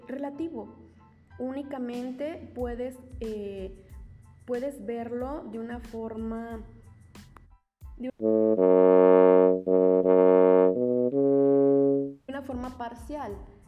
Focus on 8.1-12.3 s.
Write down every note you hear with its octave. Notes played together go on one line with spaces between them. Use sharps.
A2
F#2
F#2
F#2
B2
C#3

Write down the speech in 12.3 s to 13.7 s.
una forma parcial